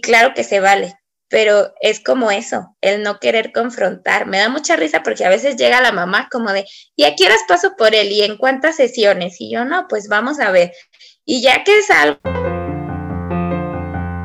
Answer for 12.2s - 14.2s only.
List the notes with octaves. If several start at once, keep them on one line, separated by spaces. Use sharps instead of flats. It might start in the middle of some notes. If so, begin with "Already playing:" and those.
F2 C5
B4
F3 C5
D3
F2
F2
F3
D3 C5
F2
F2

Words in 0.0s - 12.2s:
claro que se vale, pero es como eso, el no querer confrontar. Me da mucha risa porque a veces llega la mamá como de, ¿y a qué horas paso por él? ¿Y en cuántas sesiones? Y yo, no, pues vamos a ver. Y ya que salgo